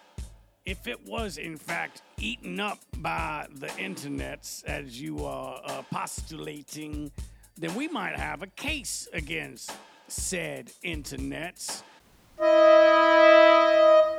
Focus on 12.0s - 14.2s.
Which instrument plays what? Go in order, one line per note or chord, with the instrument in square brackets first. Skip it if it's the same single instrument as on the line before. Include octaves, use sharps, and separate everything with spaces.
[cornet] E4 [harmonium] D#5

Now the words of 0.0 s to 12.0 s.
if it was in fact eaten up by the internets, as you are uh, postulating, then we might have a case against said internets.